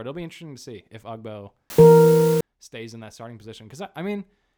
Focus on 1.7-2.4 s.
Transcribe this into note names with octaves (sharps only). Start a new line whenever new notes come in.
E3 A#4